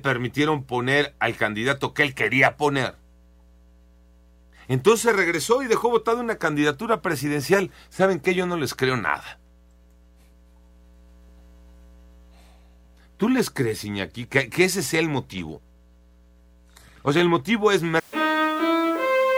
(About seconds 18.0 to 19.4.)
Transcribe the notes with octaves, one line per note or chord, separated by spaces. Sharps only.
D#4
E4
C5